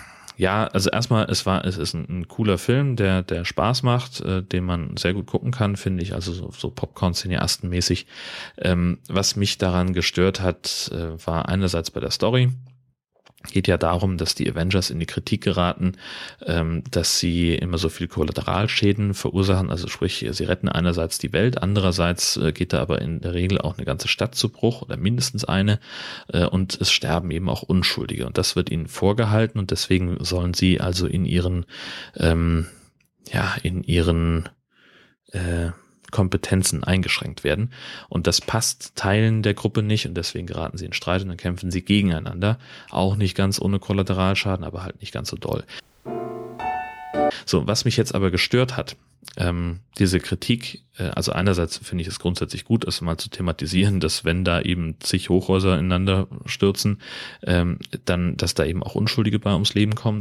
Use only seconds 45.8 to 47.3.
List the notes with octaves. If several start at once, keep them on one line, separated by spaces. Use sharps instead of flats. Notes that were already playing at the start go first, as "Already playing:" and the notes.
B2 A3 F4
F#5 A5
B2 A3 D4 D5 F#5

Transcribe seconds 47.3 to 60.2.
So, was mich jetzt aber gestört hat, ähm, diese Kritik, äh, also einerseits finde ich es grundsätzlich gut, es mal zu thematisieren, dass wenn da eben zig Hochhäuser ineinander stürzen, ähm, dann, dass da eben auch Unschuldige bei ums Leben kommen.